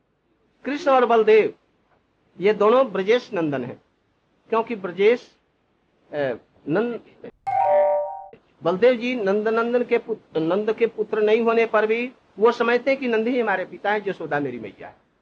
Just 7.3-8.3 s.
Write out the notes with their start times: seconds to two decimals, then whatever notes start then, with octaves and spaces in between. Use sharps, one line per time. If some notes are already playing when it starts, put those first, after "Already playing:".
7.47 G5
7.51 F#5
7.56 E5
7.60 A#5
7.65 D5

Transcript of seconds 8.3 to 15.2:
बलदेव जी नंद, नंदन के पुत्र नंद के पुत्र नहीं होने पर भी वो समझते हैं कि नंद ही हमारे पिता है जसोदा मेरी मैया है।